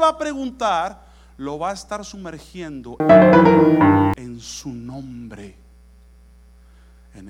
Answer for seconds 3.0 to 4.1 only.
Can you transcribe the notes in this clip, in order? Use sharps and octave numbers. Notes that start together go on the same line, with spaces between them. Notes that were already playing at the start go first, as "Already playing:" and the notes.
Already playing: D#3
F#2 E5
C5
E3 B4
A#4
D#3
G2